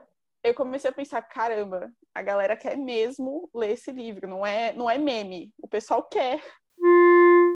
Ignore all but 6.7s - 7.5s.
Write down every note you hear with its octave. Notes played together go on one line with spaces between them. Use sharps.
F4